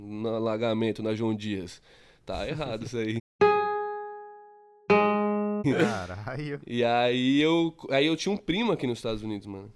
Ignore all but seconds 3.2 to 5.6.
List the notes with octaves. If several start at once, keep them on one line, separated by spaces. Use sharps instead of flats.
G#4
G#3